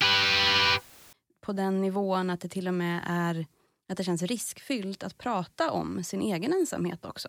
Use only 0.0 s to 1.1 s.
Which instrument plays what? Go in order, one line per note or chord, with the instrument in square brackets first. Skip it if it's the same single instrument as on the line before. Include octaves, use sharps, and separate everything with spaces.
[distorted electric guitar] G4 B4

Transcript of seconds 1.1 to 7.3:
på den nivån att det till och med är att det känns riskfyllt att prata om sin egen ensamhet också.